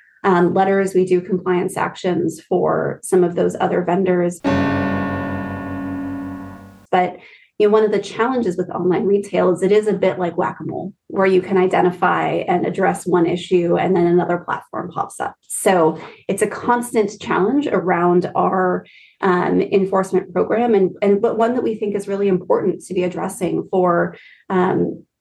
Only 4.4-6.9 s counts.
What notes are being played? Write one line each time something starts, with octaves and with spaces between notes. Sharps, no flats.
F#1 G2 C#4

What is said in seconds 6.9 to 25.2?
But you know, one of the challenges with online retail is it is a bit like whack-a-mole, where you can identify and address one issue and then another platform pops up. So it's a constant challenge around our um, enforcement program, and and but one that we think is really important to be addressing for um,